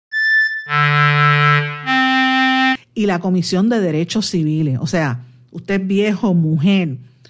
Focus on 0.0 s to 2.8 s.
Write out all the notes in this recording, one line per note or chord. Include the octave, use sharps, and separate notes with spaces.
A6
D3
C4